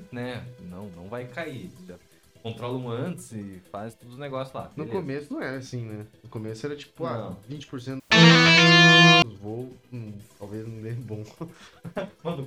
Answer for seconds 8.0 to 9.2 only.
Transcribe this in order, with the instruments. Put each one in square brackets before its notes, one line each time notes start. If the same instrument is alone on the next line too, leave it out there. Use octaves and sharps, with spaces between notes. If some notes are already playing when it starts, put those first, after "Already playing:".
[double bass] E3 [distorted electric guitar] A3
[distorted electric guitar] A#3
C4
B3
E4
[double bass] E3 [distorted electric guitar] F4